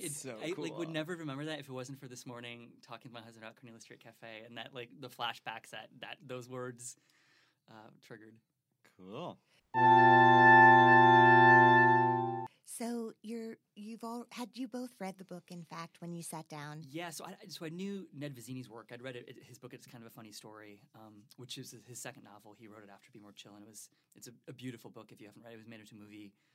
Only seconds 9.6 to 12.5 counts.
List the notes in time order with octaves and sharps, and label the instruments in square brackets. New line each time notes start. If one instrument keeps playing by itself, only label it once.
[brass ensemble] B2 F4 G5 A5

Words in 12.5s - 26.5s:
So you're you've all had you both read the book. In fact, when you sat down, Yeah, so I so I knew Ned Vizzini's work. I'd read it, his book. It's kind of a funny story, um, which is his second novel. He wrote it after Be More Chill, and it was it's a, a beautiful book. If you haven't read it, it was made into a movie